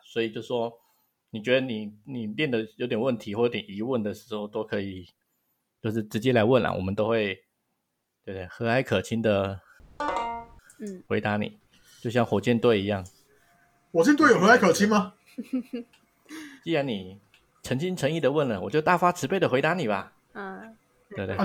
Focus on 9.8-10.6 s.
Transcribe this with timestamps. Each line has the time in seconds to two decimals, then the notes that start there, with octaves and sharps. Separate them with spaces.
10.00 D4
10.08 F#3
10.16 A#3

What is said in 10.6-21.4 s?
嗯，回答你，就像火箭队一样。火箭队有和蔼可亲吗？既然你诚心诚意的问了，我就大发慈悲的回答你吧，嗯，对不对啊，？